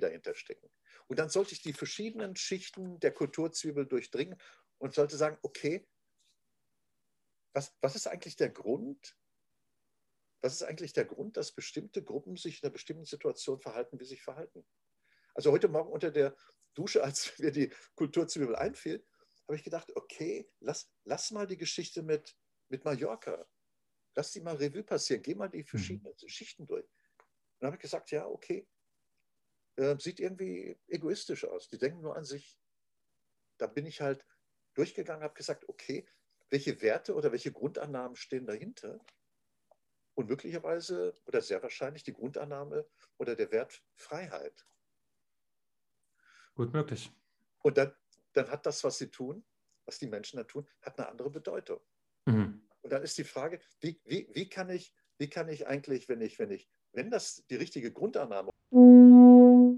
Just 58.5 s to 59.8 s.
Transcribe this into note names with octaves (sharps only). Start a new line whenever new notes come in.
B3